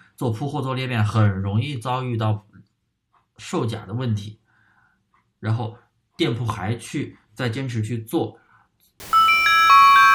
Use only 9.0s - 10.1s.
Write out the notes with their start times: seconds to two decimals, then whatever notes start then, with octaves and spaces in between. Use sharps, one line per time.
9.13 E6
9.28 D7
9.46 G#6
9.70 C#6
9.96 G6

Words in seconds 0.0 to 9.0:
做铺货做裂变很容易遭遇到售假的问题，然后店铺还去再坚持去做，